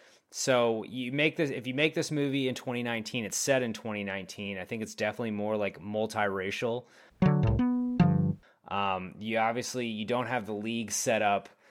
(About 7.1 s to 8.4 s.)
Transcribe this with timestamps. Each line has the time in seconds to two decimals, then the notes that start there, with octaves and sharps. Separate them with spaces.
7.22 D3 F#3
7.43 C2 A2
7.59 B3
8.00 G2 D3 F3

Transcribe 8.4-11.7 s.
Um, you obviously you don't have the league set up